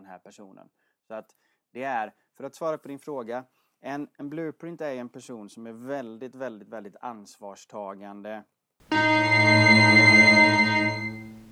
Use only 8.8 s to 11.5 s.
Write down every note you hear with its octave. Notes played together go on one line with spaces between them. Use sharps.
A2 D#4 C7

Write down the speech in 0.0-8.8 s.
här personen? Så att det är, för att svara på din fråga, en, en blueprint är en person som är väldigt, väldigt, väldigt ansvarstagande